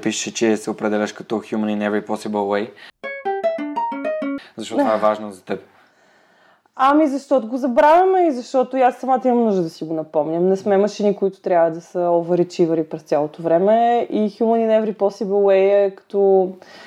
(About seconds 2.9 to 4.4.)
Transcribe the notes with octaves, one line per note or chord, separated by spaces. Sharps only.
C#5
G4
E5
D4
A#5
C#4
D#5
C#4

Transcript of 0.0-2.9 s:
пише, че се определяш като human in every possible way,